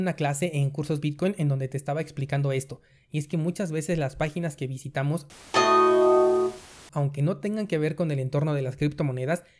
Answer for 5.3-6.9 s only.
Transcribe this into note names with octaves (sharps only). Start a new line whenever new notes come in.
A2 F#4 D#5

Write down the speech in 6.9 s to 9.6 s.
aunque no tengan que ver con el entorno de las criptomonedas,